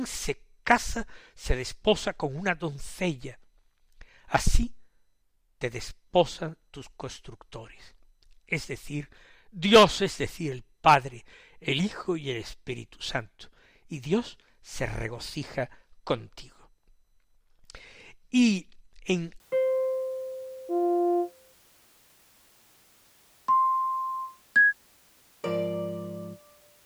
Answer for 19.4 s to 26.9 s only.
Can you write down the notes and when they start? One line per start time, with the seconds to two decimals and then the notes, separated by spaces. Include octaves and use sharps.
19.52 C5
20.70 F4
23.48 C6
24.56 G#6
25.44 G#2 F3 A#4 D5